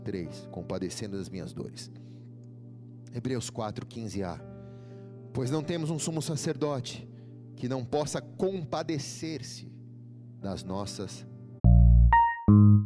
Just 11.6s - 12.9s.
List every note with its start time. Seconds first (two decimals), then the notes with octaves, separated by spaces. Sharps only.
11.64 A#1
12.13 A#5
12.48 G#2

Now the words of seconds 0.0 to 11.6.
Três, compadecendo das minhas dores. Hebreus 4, 15a. Pois não temos um sumo sacerdote que não possa compadecer-se das nossas